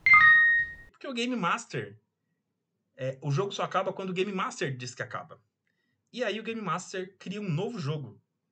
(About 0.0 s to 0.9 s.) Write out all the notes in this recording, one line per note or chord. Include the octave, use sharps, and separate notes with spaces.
C7
D#6
A#6